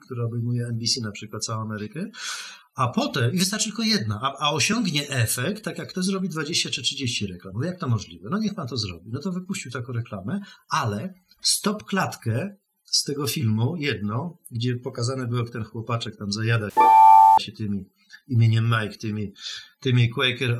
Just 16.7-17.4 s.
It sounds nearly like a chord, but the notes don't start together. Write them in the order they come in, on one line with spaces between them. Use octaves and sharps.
A5 D6 G5